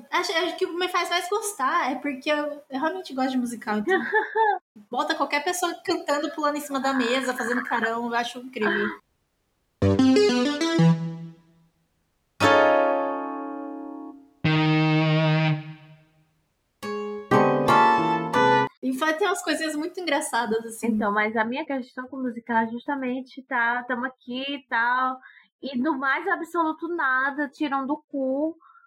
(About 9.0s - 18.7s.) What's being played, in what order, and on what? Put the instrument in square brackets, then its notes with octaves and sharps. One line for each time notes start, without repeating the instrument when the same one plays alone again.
[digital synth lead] G2
C4
G#4
B3
D4
E4
E3
[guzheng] C#4 D#4 F4 A4 C#5
[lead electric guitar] D#3
[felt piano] G#3 [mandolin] C#5
[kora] D3 G#3 G4 [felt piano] B3 C4 [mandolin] D#5 C#6
[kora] A#3 C#4 F4 [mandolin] A4 B5 [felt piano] D#5 [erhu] A5
[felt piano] E3
[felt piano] C3 G#3 D6 [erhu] B4 [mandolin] A5